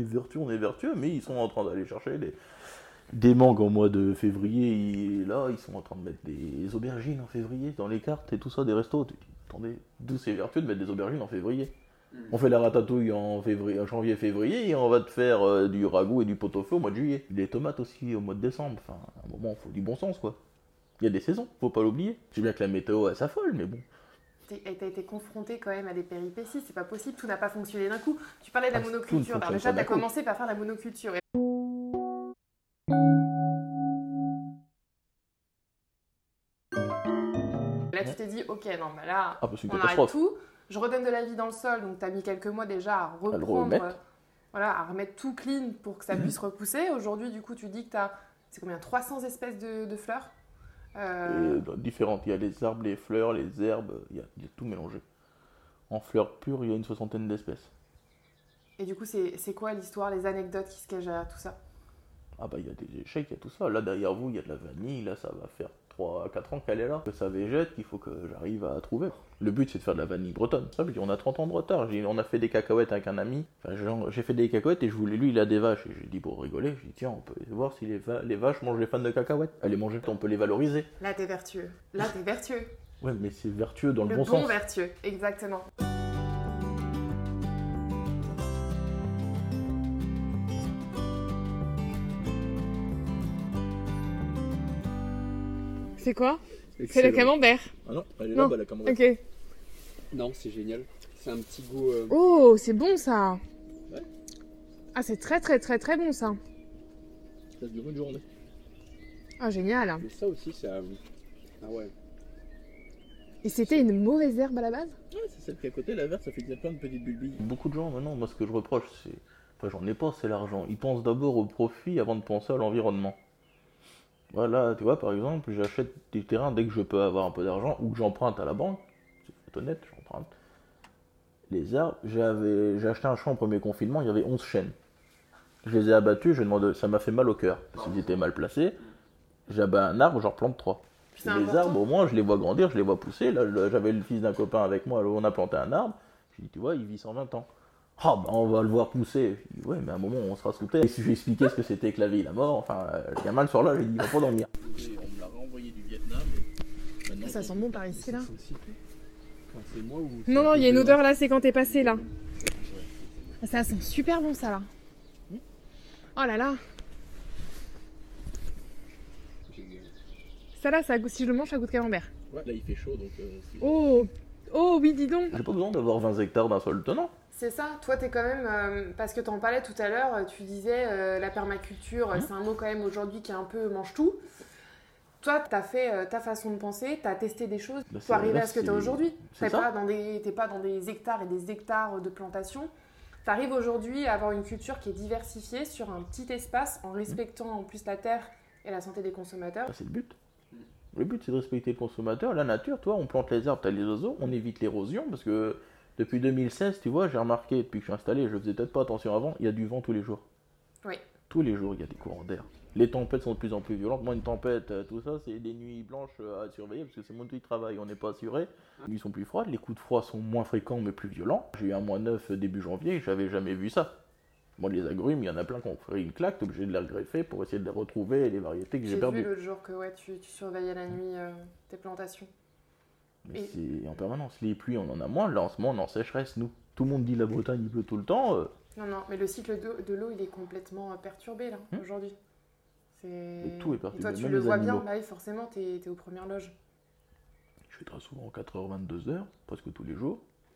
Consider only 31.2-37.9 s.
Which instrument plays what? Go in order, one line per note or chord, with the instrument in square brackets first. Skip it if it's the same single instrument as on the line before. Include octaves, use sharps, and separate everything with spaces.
[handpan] B3
F#4
[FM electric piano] D#3 C#4 F#5
[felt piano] G#2 F#4 [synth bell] D5 D6 G6
[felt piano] E5 C6
[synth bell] A3 E4 F4
[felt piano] G#1 C#2 [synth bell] E5
[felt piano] A#2 [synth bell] D3